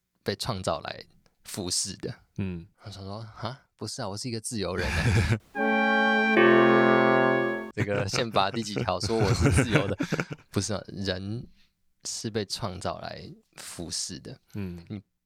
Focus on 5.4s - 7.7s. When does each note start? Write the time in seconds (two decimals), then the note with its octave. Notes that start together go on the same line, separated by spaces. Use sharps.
5.57 A3 C#4 G5
6.37 C3 F4 G4 C#5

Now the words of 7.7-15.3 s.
这个宪法第几条说我是自由的？不是啊，人。是被创造来服侍的，嗯，你